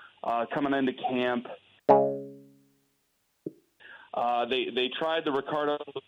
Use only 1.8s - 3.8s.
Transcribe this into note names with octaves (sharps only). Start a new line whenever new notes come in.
C#3 G#3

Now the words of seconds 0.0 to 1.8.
uh, coming into camp.